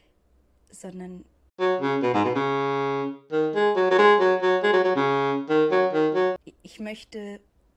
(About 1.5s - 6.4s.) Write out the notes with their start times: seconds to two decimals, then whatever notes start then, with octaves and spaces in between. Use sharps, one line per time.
1.60 F#3
1.81 C#3
2.02 B2
2.14 G#2
2.25 B2
2.35 C#3
3.32 D#3
3.55 G#3
3.76 F#3
3.91 F#3
3.98 G#3
4.20 F#3
4.42 F#3
4.63 G#3
4.73 F#3
4.84 F#3
4.96 C#3
5.49 D#3
5.71 F#3
5.93 D#3
6.15 F#3